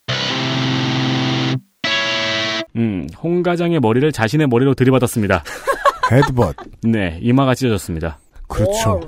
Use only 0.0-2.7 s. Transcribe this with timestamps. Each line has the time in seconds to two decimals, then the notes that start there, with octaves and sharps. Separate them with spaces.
0.09 C2 B4
0.30 A2 C3
1.85 E4 C#5